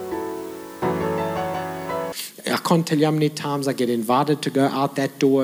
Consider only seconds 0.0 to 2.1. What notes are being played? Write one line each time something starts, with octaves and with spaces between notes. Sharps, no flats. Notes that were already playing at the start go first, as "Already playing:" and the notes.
Already playing: F#2 F#3 A3 F#4 B4
E4 A4
F#2 E3 A3 F#4 B4
A4 C#5
E5 A5
C#5 F#5
C#5 F#5
B4 E5